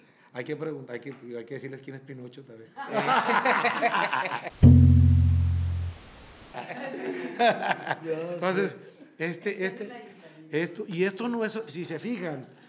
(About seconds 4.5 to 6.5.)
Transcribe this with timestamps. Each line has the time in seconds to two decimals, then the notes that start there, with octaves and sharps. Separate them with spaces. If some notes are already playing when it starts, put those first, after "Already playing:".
4.63 F2 C3 A#3 B3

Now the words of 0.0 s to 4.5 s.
Hay que preguntar, hay que, hay que decirles quién es Pinocho también.